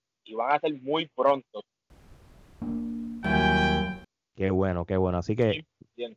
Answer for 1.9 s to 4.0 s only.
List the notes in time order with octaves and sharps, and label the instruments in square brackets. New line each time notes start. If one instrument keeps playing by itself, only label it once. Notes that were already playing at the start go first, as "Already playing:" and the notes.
[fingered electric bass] A#3 D4
[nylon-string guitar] D#2 [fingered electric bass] F#3 G3 [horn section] E4 F#4 G#5 [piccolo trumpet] G5